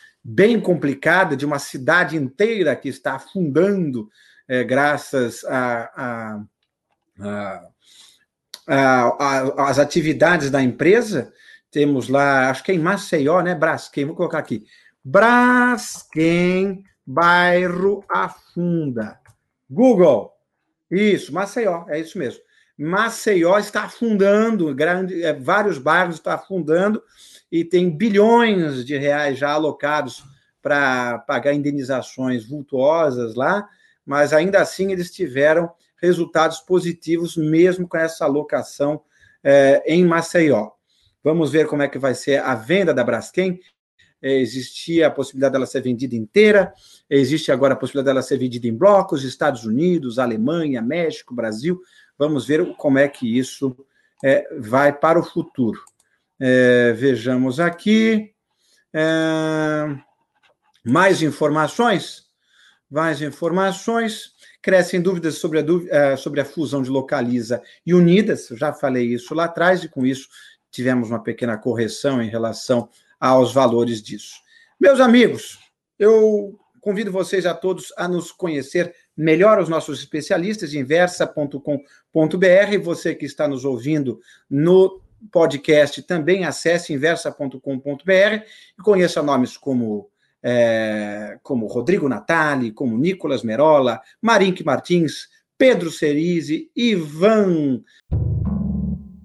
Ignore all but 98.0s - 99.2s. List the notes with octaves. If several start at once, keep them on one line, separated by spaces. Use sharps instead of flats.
D#2 G#2 B2 D#3
D2 F#3 G#3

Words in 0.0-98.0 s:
bem complicada de uma cidade inteira que está afundando é, graças a, a, a, as atividades da empresa. Temos lá, acho que é em Maceió, né? Braskem, vou colocar aqui. Braskem, bairro Afunda. Google. Isso, Maceió, é isso mesmo. Maceió está afundando, grande, é, vários bairros estão afundando e tem bilhões de reais já alocados para pagar indenizações vultuosas lá, mas ainda assim eles tiveram resultados positivos mesmo com essa alocação é, em Maceió. Vamos ver como é que vai ser a venda da Braskem. É, existia a possibilidade dela ser vendida inteira, existe agora a possibilidade dela ser vendida em blocos, Estados Unidos, Alemanha, México, Brasil. Vamos ver como é que isso é, vai para o futuro. É, vejamos aqui. É, mais informações? Mais informações. Crescem dúvidas sobre a, é, sobre a fusão de Localiza e Unidas. Eu já falei isso lá atrás, e com isso tivemos uma pequena correção em relação aos valores disso. Meus amigos, eu convido vocês a todos a nos conhecer melhor os nossos especialistas, inversa.com.br. Você que está nos ouvindo no podcast, também acesse inversa.com.br e conheça nomes como, é, como Rodrigo Natali, como Nicolas Merola, Marink Martins, Pedro Cerise, Ivan